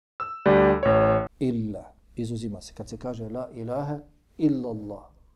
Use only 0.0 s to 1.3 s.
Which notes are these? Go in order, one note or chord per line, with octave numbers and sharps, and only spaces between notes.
E6
D2 G3 F#6
A1 C#5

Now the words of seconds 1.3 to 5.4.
Illa, izuzima se. Kad se kaže la ilaha illa Allah.